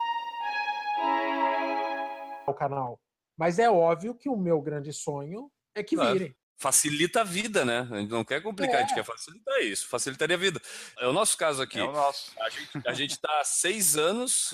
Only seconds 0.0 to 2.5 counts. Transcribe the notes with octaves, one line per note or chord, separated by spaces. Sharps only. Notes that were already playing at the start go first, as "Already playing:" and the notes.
Already playing: A#5
G#5
C#4 E4 G#4 A#5
G#5